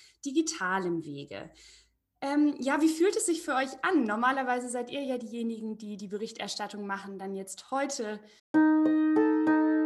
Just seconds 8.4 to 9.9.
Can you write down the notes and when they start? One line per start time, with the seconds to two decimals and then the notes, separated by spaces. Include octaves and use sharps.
8.54 D#4
8.85 D#5
9.16 A4
9.47 D#4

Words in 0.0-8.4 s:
digitalem Wege. Ähm, ja, wie fühlt es sich für euch an? Normalerweise seid ihr ja diejenigen, die die Berichterstattung machen, dann jetzt heute,